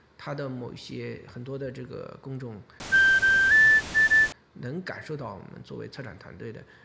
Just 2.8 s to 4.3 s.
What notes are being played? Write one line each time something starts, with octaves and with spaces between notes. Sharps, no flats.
G6
G6
A6
A6
A6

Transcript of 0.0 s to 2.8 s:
他的某一些很多的这个公众